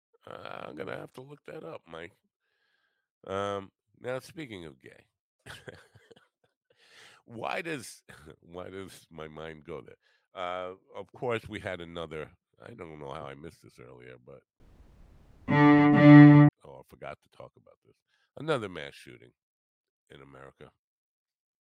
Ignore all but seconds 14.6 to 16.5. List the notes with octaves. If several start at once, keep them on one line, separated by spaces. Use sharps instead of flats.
D3
D3